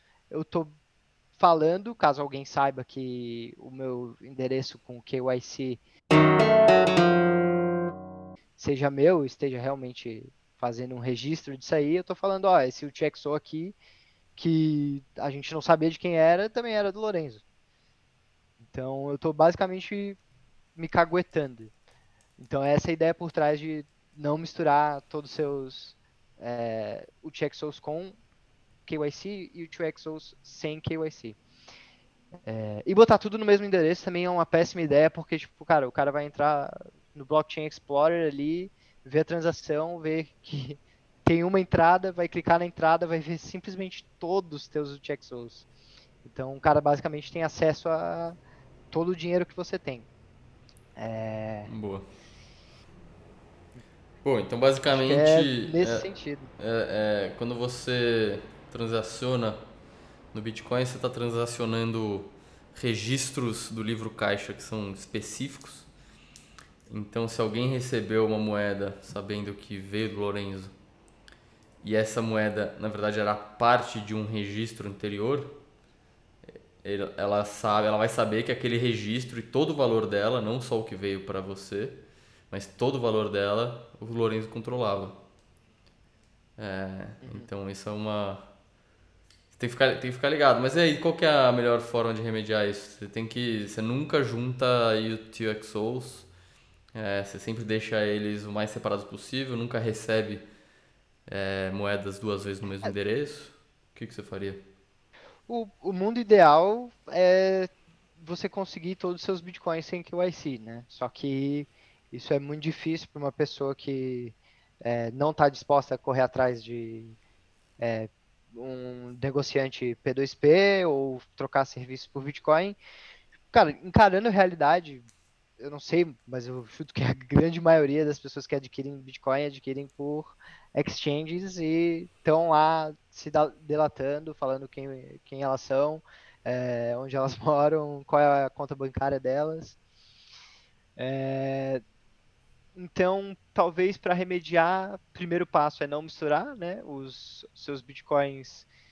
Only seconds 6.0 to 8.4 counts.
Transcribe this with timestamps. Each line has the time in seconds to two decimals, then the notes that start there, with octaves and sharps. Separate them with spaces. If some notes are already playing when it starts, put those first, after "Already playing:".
6.11 F#2 D#3 F#3
6.39 A3
6.68 F#3
6.87 F#3
6.97 F3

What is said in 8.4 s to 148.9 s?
seja meu, esteja realmente fazendo um registro disso aí, eu estou falando, ó, esse UTXO aqui, que a gente não sabia de quem era, também era do Lorenzo. Então eu estou basicamente me caguetando. Então essa é a ideia por trás de não misturar todos os seus é, UTXOs com KYC e UTXOs sem KYC. É, e botar tudo no mesmo endereço também é uma péssima ideia, porque, tipo, cara, o cara vai entrar no Blockchain Explorer ali, ver a transação, ver que tem uma entrada, vai clicar na entrada, vai ver simplesmente todos os teus UTXOs. Então, o cara basicamente tem acesso a todo o dinheiro que você tem. É... Boa. Bom, então basicamente. É nesse é, sentido. É, é, quando você transaciona no Bitcoin, você está transacionando registros do livro caixa que são específicos. Então, se alguém recebeu uma moeda sabendo que veio do Lorenzo e essa moeda, na verdade, era parte de um registro anterior, ela sabe, ela vai saber que aquele registro e todo o valor dela, não só o que veio para você, mas todo o valor dela, o Lorenzo controlava. É, uhum. Então isso é uma tem que, ficar, tem que ficar ligado. Mas e aí, qual que é a melhor forma de remediar isso? Você tem que. Você nunca junta UTXOs. É, você sempre deixa eles o mais separados possível, nunca recebe é, moedas duas vezes no mesmo é. endereço. O que, que você faria? O, o mundo ideal é você conseguir todos os seus bitcoins sem KYC, né? Só que isso é muito difícil para uma pessoa que é, não está disposta a correr atrás de é, um negociante P2P ou trocar serviço por Bitcoin. Cara, encarando a realidade, eu não sei, mas eu chuto que a grande maioria das pessoas que adquirem Bitcoin adquirem por exchanges e estão lá se delatando, falando quem, quem elas são, é, onde elas moram, qual é a conta bancária delas. É, então, talvez para remediar, primeiro passo é não misturar né, os seus bitcoins